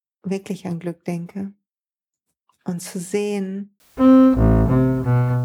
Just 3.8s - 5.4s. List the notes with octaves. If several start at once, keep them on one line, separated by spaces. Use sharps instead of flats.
C4
A1
C3
B2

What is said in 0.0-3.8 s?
wirklich an Glück denke. Und zu sehen,